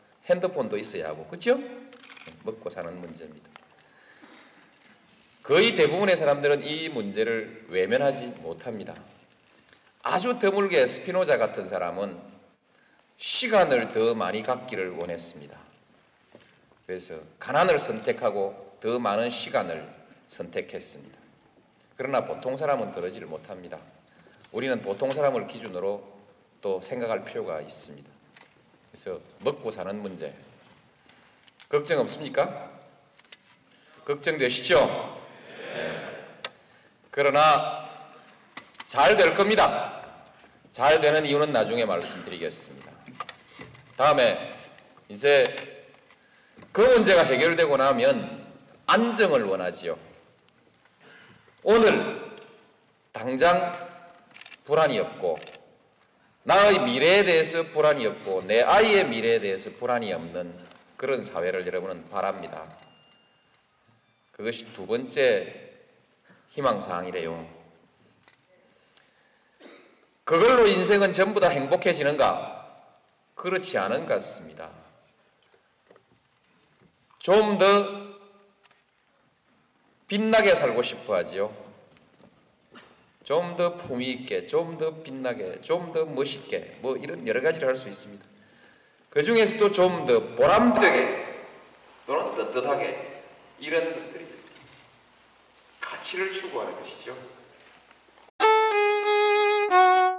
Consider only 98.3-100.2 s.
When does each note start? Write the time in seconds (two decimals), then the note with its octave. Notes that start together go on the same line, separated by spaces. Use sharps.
98.41 A4
98.73 G#4
99.05 G#4
99.71 F#4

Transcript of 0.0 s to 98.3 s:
핸드폰도 있어야 하고 그죠? 먹고 사는 문제입니다. 거의 대부분의 사람들은 이 문제를 외면하지 못합니다. 아주 드물게 스피노자 같은 사람은 시간을 더 많이 갖기를 원했습니다. 그래서 가난을 선택하고 더 많은 시간을 선택했습니다. 그러나 보통 사람은 그러지를 못합니다. 우리는 보통 사람을 기준으로 또 생각할 필요가 있습니다. 그래서 먹고 사는 문제 걱정 없습니까? 걱정되시죠? 그러나 잘 될 겁니다. 잘 되는 이유는 나중에 말씀드리겠습니다. 다음에 이제 그 문제가 해결되고 나면 안정을 원하지요. 오늘 당장 불안이 없고 나의 미래에 대해서 불안이 없고 내 아이의 미래에 대해서 불안이 없는 그런 사회를 여러분은 바랍니다. 그것이 두 번째 희망사항이래요. 그걸로 인생은 전부 다 행복해지는가? 그렇지 않은 것 같습니다. 좀 더 빛나게 살고 싶어 하지요. 좀 더 품위 있게, 좀 더 빛나게, 좀 더 멋있게, 뭐 이런 여러 가지를 할 수 있습니다. 그 중에서도 좀 더 보람되게 또는 떳떳하게 이런. 가치를 추구하는 것이죠.